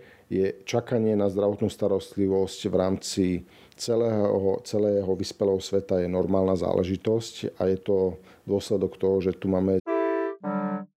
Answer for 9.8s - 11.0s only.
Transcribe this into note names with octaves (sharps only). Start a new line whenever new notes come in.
E4 G4 A4
D3 F#3 G3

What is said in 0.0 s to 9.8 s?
Je čakanie na zdravotnú starostlivosť v rámci celého, celého vyspelého sveta je normálna záležitosť a je to dôsledok toho, že tu máme